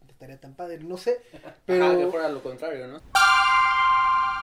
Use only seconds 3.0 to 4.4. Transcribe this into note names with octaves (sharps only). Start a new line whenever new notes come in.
G5 C6 D6 F6